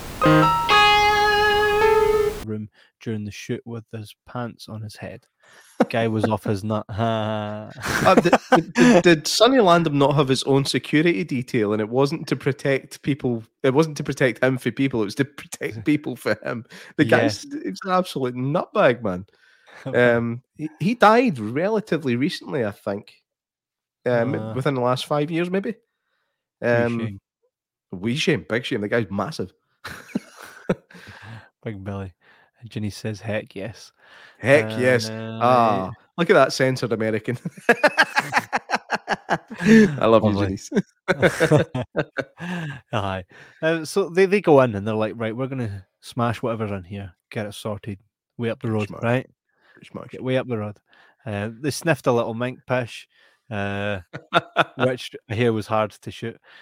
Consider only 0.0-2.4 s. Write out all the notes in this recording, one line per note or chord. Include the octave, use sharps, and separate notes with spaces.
D#3 C5 D#6
A#5 E6
G#4 C#6 D#6 G#6
A4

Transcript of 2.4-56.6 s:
room during the shoot with his pants on his head? The Guy was off his nut. uh, did, did, did, Sonny Landham not have his own security detail? And it wasn't to protect people. It wasn't to protect him for people. It was to protect people for him. The yes. guy's it's an absolute nutbag, man. um, he, he, died relatively recently, I think, um, uh, within the last five years, maybe. Um, shame. wee shame, big shame. The guy's massive. big belly. Ginny says, "Heck yes." Heck uh, yes. Ah, look at that censored American. I love Lovely. you, Aye. Uh, so they, they go in and they're like, right, we're gonna smash whatever's in here, get it sorted, way up the road, right? Smash. Get way up the road. Uh, they sniffed a little mink pish, uh, which here was hard to shoot.